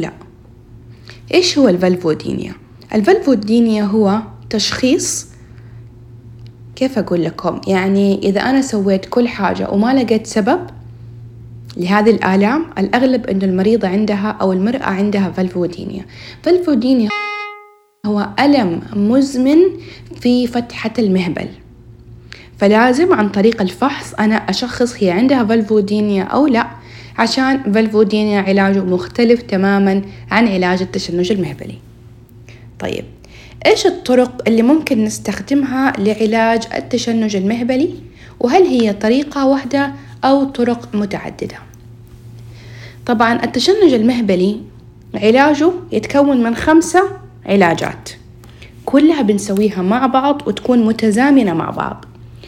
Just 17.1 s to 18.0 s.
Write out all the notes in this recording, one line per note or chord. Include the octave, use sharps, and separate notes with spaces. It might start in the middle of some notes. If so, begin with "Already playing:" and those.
Already playing: G#4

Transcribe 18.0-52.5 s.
هو ألم مزمن في فتحة المهبل. فلازم عن طريق الفحص أنا أشخص هي عندها vulvodynia أو لا عشان vulvodynia علاجه مختلف تماما عن علاج التشنج المهبلي. طيب إيش الطرق اللي ممكن نستخدمها لعلاج التشنج المهبلي؟ وهل هي طريقة واحدة أو طرق متعددة؟ طبعا التشنج المهبلي علاجه يتكون من خمسة علاجات. كلها بنسويها مع بعض وتكون متزامنة مع بعض.